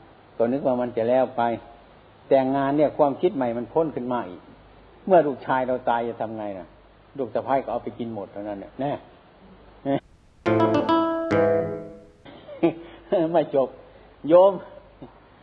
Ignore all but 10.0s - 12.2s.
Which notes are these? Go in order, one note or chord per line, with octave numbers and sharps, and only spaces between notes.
A2 F3 F4
E4
D4
E4
G#2 E3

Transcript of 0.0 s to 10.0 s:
ก็นึกว่ามันจะแล้วไปแต่งงานเนี่ยความคิดใหม่มันพ้นขึ้นมาอีกเมื่อลูกชายเราตายจะทำไงนะลูกสะพ้ายก็เอาไปกินหมดเท่านั้นเนี่ยแน่